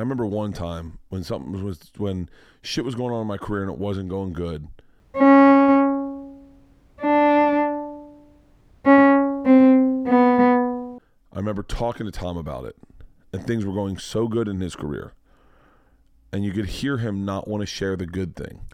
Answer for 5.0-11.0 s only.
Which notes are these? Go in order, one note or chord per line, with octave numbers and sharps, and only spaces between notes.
C#4
D4
C#4
C4
B3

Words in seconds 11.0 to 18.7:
I remember talking to Tom about it, and things were going so good in his career, and you could hear him not want to share the good thing.